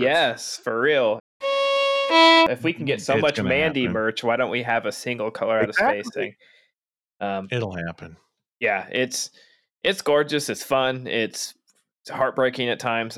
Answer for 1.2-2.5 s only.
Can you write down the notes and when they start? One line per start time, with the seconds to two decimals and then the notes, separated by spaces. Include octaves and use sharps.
1.43 C#5
2.12 E4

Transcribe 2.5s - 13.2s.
If we can get so It's much Mandy happen. merch, why don't we have a single color out of space thing? Um, It'll happen. yeah, it's it's gorgeous. It's fun. It's heartbreaking at times.